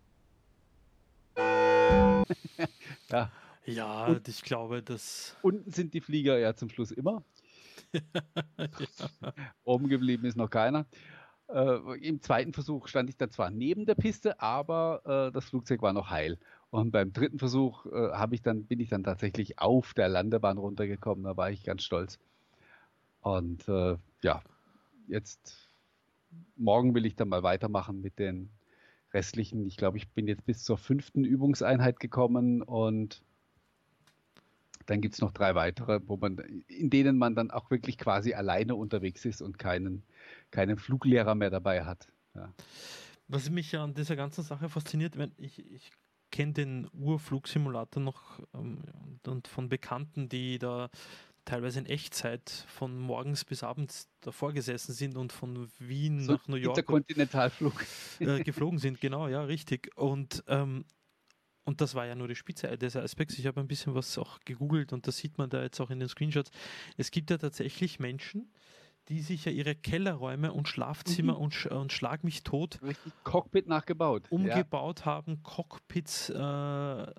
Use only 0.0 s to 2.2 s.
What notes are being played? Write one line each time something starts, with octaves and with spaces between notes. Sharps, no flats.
A2 B4
D#3 G3